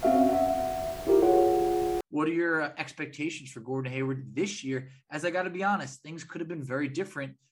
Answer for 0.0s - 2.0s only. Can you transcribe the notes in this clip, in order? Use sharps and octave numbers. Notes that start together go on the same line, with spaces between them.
C4 C#4 F#4 E5 F5
E5 F#5
E4 F4 G4 A#4
F4 G#4 C#5 F#5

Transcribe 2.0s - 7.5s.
What are your uh, expectations for Gordon Hayward this year? As I got to be honest, things could have been very different